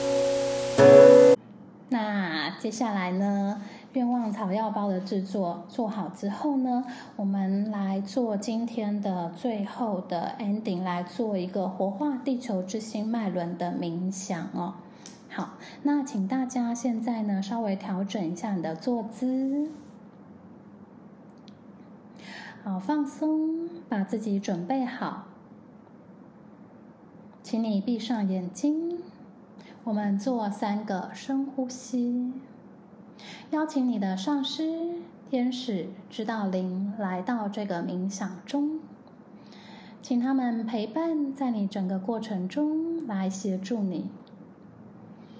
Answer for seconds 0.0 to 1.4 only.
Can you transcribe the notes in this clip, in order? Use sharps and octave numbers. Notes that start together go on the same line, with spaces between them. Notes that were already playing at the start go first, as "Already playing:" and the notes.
Already playing: B2 C#4
C#3 E3 B3 D4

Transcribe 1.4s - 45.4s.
那接下来呢？愿望草药包的制作做好之后呢，我们来做今天的最后的 ending，来做一个活化地球之心脉轮的冥想哦。好，那请大家现在呢稍微调整一下你的坐姿，好放松，把自己准备好，请你闭上眼睛，我们做三个深呼吸。邀请你的上师、天使、指导灵来到这个冥想中，请他们陪伴在你整个过程中，来协助你，